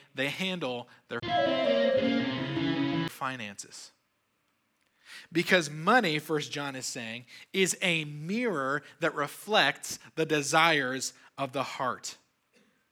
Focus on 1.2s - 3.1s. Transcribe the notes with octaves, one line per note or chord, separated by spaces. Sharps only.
F4
E4 F5
C#5
C4 E5
A#3 C#5
C5
G#3
A#3 C#4
C3
C#3 E4
E3 C#4
C#3 E4
E3